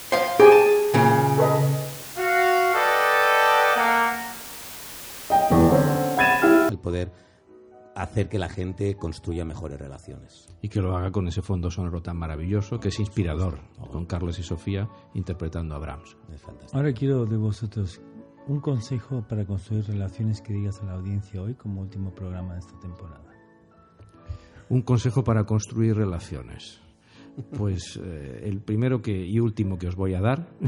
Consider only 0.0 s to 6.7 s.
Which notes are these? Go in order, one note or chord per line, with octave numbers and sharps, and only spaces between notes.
C5 F5
G4 G#4 G#5
A5
A#2 C#3
A4 B4 D#5
F#4 F5
A4 B4 D5 D#5 F#5 G5
A#3 F#5
D#5 G5
F1 E2
D3 C4 C#4
F#5 B5 G#6 A6 D#7 E7
E4 G4 F6